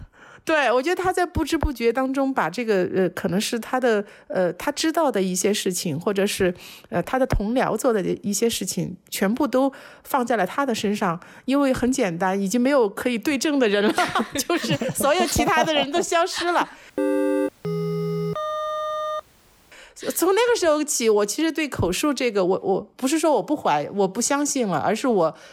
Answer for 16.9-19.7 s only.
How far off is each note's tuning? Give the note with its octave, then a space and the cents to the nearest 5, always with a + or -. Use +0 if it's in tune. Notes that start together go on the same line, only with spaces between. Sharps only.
D4 +0 G4 +0 C5 +5
E3 +0 G#4 +0
D#5 -15 D#6 -45